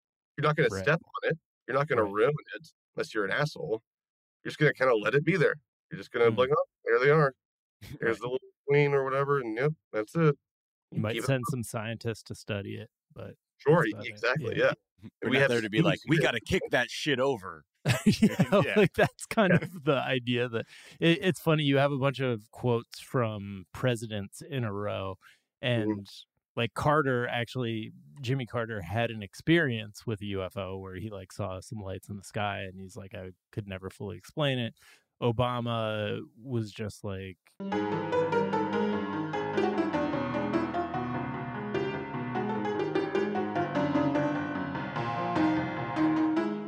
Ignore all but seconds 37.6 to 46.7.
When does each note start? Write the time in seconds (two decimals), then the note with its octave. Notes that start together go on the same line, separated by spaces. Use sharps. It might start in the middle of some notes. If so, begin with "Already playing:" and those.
Already playing: G3
37.72 G#2 G#4
37.92 E3 A4
38.12 G#1 B4
38.32 G3 A#4
38.52 G#2 A4
38.73 G#3 A#4
38.93 G2
39.13 D#3
39.33 G#1 G#4
39.53 G#3 G4
39.63 F#4
39.73 G2 E4
39.93 E2 D4
40.13 B2 C#4
40.34 G#3 D4
40.53 E2 E4
40.74 E2 F4
40.94 B2 F#4
41.14 C#2
41.34 B2
41.54 G#3
41.74 C#2 G4
41.94 C#2
42.14 B2
42.35 G#3 F#4
42.49 A4
42.55 G#2
42.65 G#4
42.75 D#3 G4
42.95 A1 G4
43.15 G#3 G4
43.35 G#2 F#4
43.55 G1 F4
43.75 F#2 D4
43.95 C#3 D4
44.15 G1 D4
44.35 G1
44.55 F#2
44.75 C2
44.96 A#2
45.16 F3
45.36 C2 D#4
45.57 C2
45.77 A#2
45.96 D#2 D#4
46.16 D#3 D#4
46.36 G#3 E4